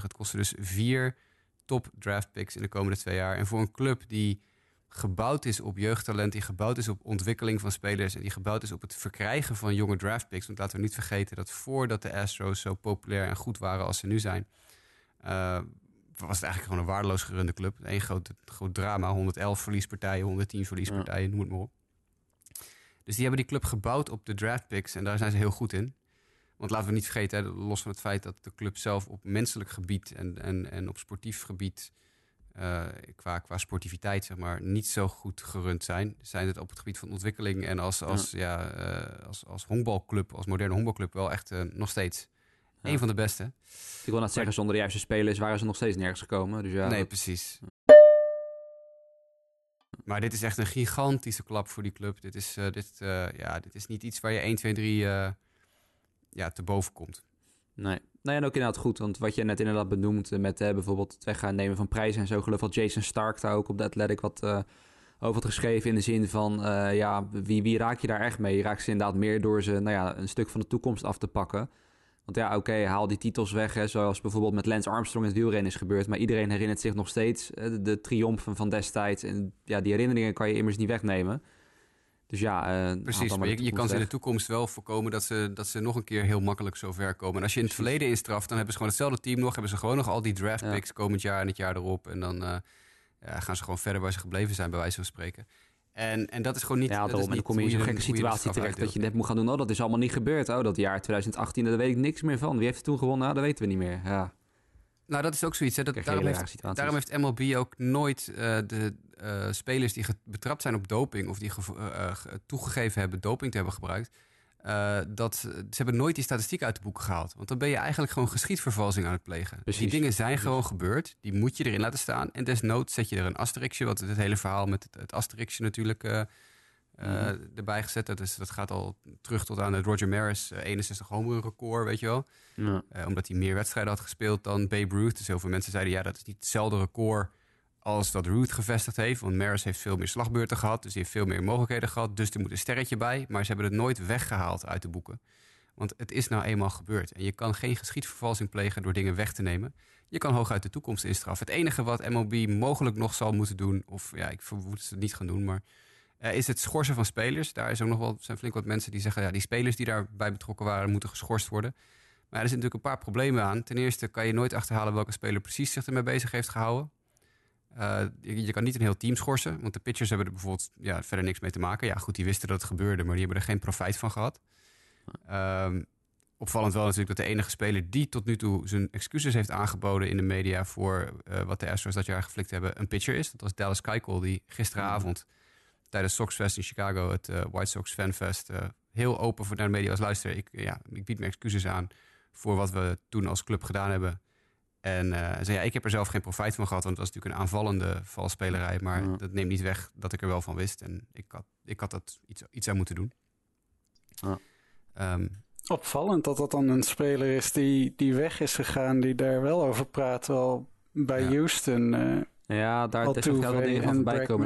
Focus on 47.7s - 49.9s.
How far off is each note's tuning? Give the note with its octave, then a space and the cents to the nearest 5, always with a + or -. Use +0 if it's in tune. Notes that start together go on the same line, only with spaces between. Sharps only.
D5 +35